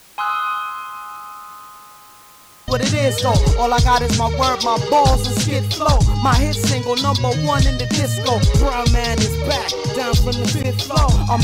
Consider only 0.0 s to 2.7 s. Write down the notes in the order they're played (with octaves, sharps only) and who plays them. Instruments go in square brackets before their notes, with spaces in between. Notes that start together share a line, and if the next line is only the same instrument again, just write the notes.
[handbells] G#5 C6 D#6 E6 F#6